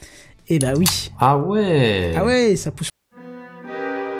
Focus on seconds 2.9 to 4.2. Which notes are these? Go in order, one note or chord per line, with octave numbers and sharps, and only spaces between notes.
F3 B3
C#4 G4 A#4 B4 D#5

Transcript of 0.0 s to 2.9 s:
Eh ben oui. Ah ouais. Ah ouais, ça pousse.